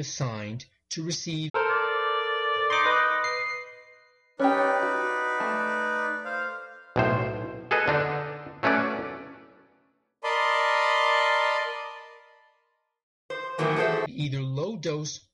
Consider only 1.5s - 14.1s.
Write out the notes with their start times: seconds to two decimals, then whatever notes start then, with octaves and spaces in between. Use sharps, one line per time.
1.54 A4 A#4 C5
1.70 D5
2.70 D#4 C6 D6
2.86 B4 D#5
3.24 C7
4.40 C#4 D#4 G4 B4 D5
4.83 F#4
5.40 A3 A5
6.25 C5 F5
6.96 B1 A2 C5
7.71 G#4 A4 B4 D#5
7.88 D3 D4 D#4
8.63 F#3 A3 C#4 B4 D5
10.24 A#4 D5 D#5 A5 B5 C6
13.30 C5
13.58 A2 D#3 E3 F#3 A#3 B3
13.76 F#4 G#4 A4 B4 C5 E5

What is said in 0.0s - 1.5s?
assigned to receive